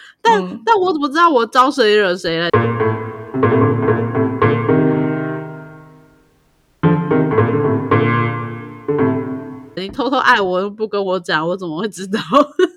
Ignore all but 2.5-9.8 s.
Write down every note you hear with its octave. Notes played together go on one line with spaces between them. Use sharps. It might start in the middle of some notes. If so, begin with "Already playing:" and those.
A#2
A2
C3
A#2
A2 C3
A#2 D3
A2
A#2
A2 C3
A#2 D3
C3 D#3
D3 F3
C3 D#3
A2
A#2
D3
A2 C3
A#2 D3
D3
A2 C3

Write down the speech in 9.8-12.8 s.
你偷偷爱我又不跟我讲，我怎么会知道？